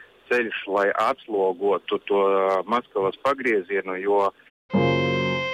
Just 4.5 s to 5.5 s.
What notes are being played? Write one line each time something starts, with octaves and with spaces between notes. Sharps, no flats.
F#2 C#3 F#3 A#3 F4 C5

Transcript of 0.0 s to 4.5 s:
ceļš, lai atslogotu to Maskavas pagriezienu, jo